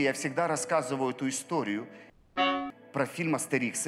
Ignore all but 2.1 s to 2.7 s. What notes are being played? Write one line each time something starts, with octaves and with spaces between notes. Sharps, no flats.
F#3 C#4